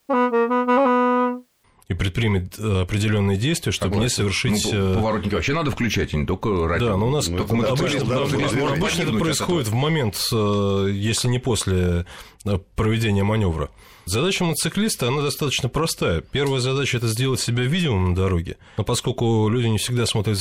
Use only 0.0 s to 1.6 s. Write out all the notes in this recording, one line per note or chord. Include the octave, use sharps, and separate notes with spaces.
C#4
B3
A#3
B3
B3
C#4
B3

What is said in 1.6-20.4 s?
и предпримет э, определенные действия, чтобы Согласен. не совершить... Ну, э, поворотники вообще надо включать, и не только ради... Да, но у нас только это, обычно, обычно, обычно это происходит в момент, э, если не после проведения маневра. Задача мотоциклиста, она достаточно простая. Первая задача– это сделать себя видимым на дороге, но поскольку люди не всегда смотрят в